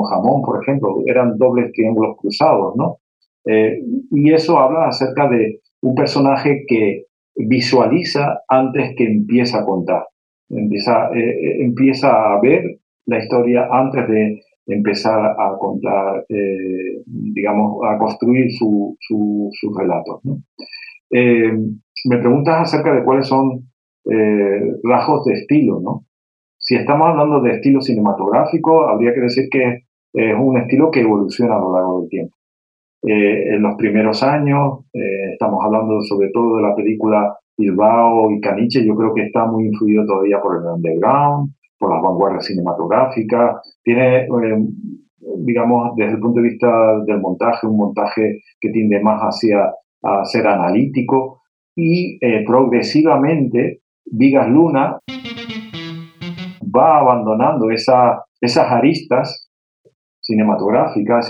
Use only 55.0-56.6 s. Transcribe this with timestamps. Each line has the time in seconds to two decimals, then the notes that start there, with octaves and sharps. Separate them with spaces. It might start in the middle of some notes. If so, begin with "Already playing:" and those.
55.09 C4
55.25 A#3
55.37 A#3
55.49 A3
55.74 E3
56.22 F3
56.38 F#3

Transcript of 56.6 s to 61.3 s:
va abandonando esa, esas aristas cinematográficas,